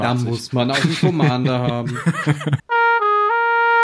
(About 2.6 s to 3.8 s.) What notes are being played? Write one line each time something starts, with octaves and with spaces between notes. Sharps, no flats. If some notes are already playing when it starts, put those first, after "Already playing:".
A#4
G#4
A#4